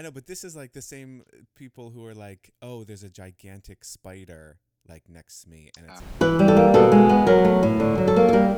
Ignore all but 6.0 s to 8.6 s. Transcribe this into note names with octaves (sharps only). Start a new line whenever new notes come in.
E3 B4
G3
A4
A#3
B2 A4
G#3
B3
F#3 A#4
A3
A2
D3
F#3
A4
A#3
A4
G3 A#4